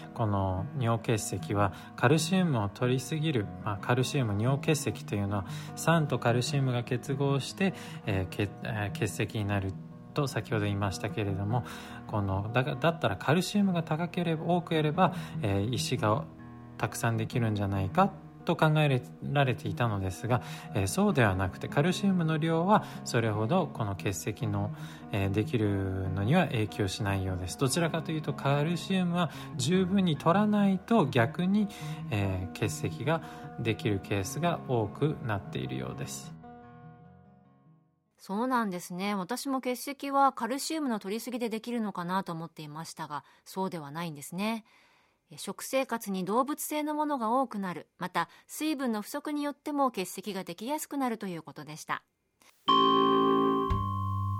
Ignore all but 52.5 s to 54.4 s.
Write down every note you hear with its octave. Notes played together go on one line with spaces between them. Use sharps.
A1 G4 C6 C#6 G7
G2